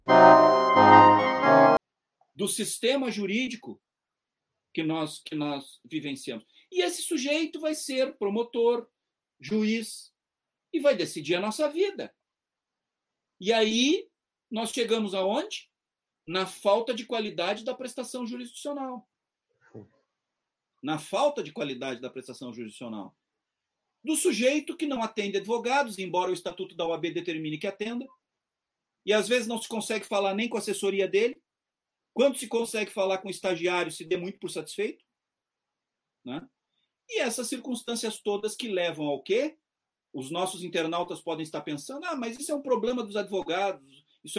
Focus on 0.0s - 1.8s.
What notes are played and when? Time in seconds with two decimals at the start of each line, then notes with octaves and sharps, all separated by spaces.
0.08 C3 F#3 C4 D#4 C6
0.75 G#2 F3 C4 D#4 C6
0.92 A#5
1.18 C#6
1.26 C6
1.42 C3 D#3 A#3 C#4 C6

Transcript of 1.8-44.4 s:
do sistema jurídico que nós, que nós vivenciamos. E esse sujeito vai ser promotor, juiz, e vai decidir a nossa vida. E aí nós chegamos aonde? Na falta de qualidade da prestação jurisdicional. Na falta de qualidade da prestação jurisdicional. Do sujeito que não atende advogados, embora o estatuto da OAB determine que atenda, e às vezes não se consegue falar nem com a assessoria dele. Quando se consegue falar com o estagiário, se dê muito por satisfeito. Né? E essas circunstâncias todas que levam ao quê? Os nossos internautas podem estar pensando: ah, mas isso é um problema dos advogados, isso